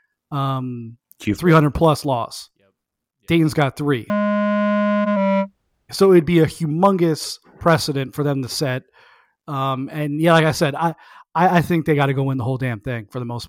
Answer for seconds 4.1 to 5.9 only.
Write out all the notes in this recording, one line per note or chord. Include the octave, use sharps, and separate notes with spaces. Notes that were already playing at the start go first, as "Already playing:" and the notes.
Already playing: G#3
G#3
G3